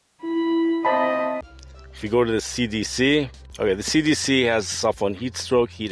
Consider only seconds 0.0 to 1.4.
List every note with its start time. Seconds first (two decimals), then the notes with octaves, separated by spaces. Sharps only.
0.23 E4 B5
0.85 C4 C5 D#5 E5 A5 B5